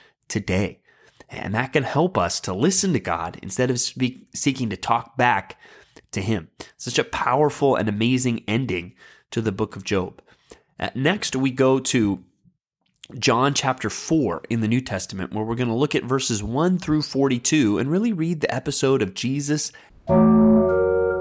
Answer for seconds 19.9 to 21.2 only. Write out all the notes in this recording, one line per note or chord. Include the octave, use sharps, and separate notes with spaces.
E2 F#3 A3 D6
A#4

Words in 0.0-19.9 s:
today? And that can help us to listen to God instead of speak, seeking to talk back to him. Such a powerful and amazing ending to the book of Job. Uh, next, we go to John chapter 4 in the New Testament, where we're going to look at verses 1 through 42 and really read the episode of Jesus